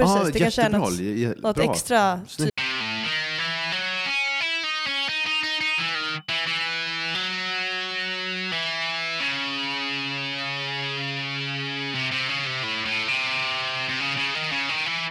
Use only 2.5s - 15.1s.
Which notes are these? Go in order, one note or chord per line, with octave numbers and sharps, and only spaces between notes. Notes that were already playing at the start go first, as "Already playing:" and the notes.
C3
A2
D#3
E3
F#3
C#4
E4
D#4
C#4
D#4
D#4
D#4
D#4
E3
D#3
E3
E3
F#3
E3
C#3
C3
C3
C#3
C3
A2
A2
C3
C3
C#3
C#3
D#3
C#3
D#3
E3